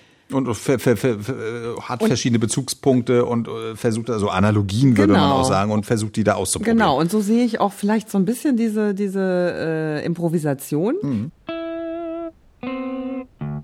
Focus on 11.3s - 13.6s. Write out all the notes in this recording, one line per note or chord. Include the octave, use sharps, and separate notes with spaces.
E4
B3 C4
D2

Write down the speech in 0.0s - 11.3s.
Und ver, hat und, verschiedene Bezugspunkte und äh, versucht also Analogien würde genau. man auch sagen und versucht die da auszuprobieren. Genau und so sehe ich auch vielleicht so ein bisschen diese diese äh, Improvisation, mhm.